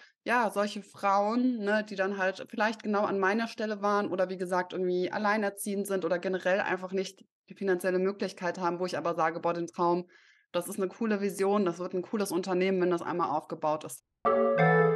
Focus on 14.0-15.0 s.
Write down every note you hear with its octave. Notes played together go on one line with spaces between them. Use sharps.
A#3 G4 A4 C#5
E3 A4 C5 F5 F#5
G#4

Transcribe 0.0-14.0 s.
ja, solche Frauen, ne, die dann halt vielleicht genau an meiner Stelle waren oder wie gesagt irgendwie alleinerziehend sind oder generell einfach nicht die finanzielle Möglichkeit haben, wo ich aber sage, boah, den Traum das ist eine coole Vision, das wird ein cooles Unternehmen, wenn das einmal aufgebaut ist.